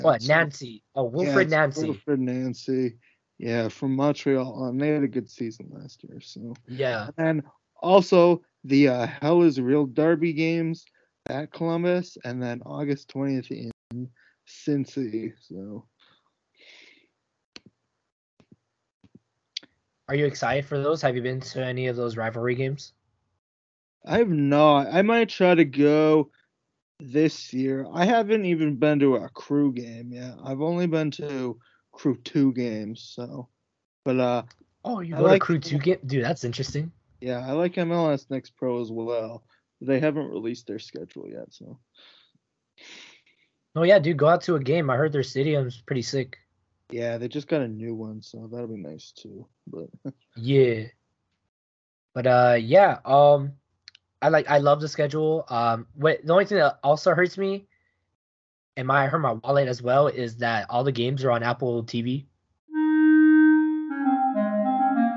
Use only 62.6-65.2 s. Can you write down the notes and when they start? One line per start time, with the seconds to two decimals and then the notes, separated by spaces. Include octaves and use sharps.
62.71 D#4
63.89 C#4
64.04 C4
64.35 G#3
64.64 C4
64.79 C#4
64.95 A#3